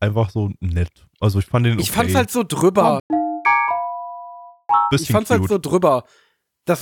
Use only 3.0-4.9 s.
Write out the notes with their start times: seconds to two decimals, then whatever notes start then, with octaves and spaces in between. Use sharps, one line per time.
3.10 D#4 F5
3.45 G#5 A#5 D6 G#6 C#7 D7
3.68 F5 B5
4.69 G#5 A#5 C#6 E6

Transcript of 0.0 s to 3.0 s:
einfach so nett. Also ich fand den okay. Ich fand's halt so drüber.